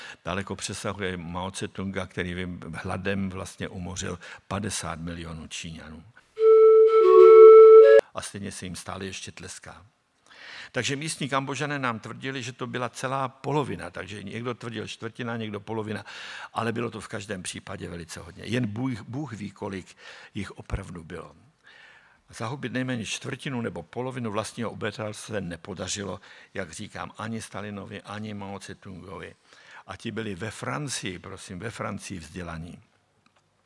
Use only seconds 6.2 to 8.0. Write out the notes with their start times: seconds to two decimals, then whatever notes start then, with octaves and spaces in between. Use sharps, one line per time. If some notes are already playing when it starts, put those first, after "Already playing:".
6.37 A4
6.86 A4
7.02 F#4
7.17 A4
7.82 C#5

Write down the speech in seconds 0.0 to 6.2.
daleko přesahuje Mao Tse-tunga, který hladem vlastně umořil 50 milionů Číňanů.